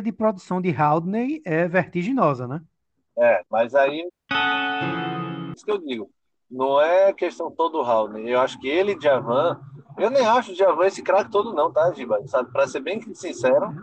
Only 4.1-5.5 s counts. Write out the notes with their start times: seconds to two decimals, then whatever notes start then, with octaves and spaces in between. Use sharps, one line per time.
4.31 C#4 A4 F#5 D#6
4.81 C#3 E3 F3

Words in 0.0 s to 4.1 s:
de produção de Haldney é vertiginosa, né? É, mas aí é